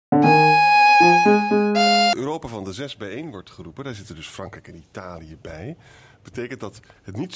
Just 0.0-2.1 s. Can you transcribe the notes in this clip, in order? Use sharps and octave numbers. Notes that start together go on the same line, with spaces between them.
D3
D#3 G#5
F3
G#3
G#3
F5